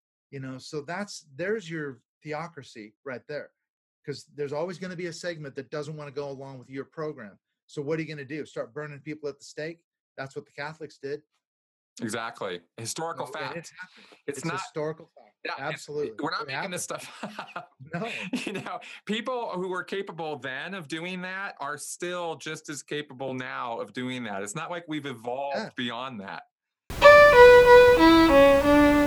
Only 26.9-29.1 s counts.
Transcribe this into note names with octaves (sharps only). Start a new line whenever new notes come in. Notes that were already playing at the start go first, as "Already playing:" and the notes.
D5
B4
B4
E4
C#4
D4